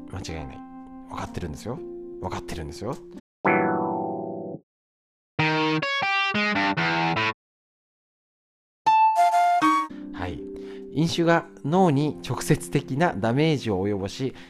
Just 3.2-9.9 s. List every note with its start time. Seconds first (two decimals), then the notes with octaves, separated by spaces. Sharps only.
3.45 G2 A#2 E3 F#3 B3
5.39 D#3
5.83 C#5
6.03 G4
6.35 G#3
6.55 G2
6.77 E2
7.16 A2
8.86 A5
9.16 F5
9.32 F5
9.62 D#4 C#6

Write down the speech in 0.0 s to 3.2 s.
間違いない。分かってるんですよ。分かってるんですよ。